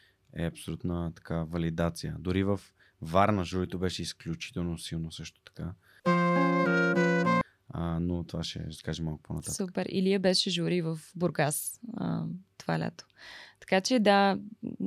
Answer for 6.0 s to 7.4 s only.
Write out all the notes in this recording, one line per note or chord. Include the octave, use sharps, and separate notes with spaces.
F3 C5
C#4
F3 A#4
F3 B4
A#2 C5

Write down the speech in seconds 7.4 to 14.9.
А, но това ще скажем малко по-нататък. Супер. Илия беше жури в Бургас а, това лято. Така че да,